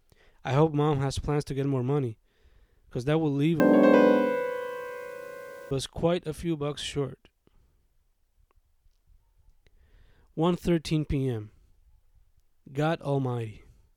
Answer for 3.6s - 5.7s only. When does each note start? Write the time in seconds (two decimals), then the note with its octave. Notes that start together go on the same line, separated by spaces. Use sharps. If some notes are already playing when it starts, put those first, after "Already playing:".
Already playing: F#2 D#3 G#3 B3 D4 C5
3.73 C#5
3.83 C5
3.93 B4